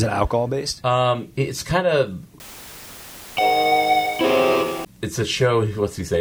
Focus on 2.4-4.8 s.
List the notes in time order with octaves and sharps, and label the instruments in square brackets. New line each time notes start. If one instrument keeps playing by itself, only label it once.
[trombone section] G#2 D#3 [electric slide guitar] F#5
[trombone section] C3 F#3 C4 [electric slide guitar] E4 G#4